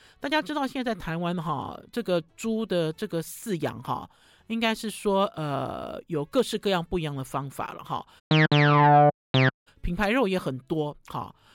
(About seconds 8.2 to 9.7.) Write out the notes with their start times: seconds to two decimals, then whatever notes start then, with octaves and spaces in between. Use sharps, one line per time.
8.31 D#3
8.52 D3
9.34 C3